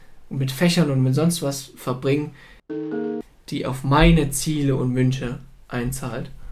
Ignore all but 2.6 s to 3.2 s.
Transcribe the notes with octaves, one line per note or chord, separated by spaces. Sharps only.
D#3 A4
A#3 G#4
G#4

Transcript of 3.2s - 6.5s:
die auf meine Ziele und Wünsche einzahlt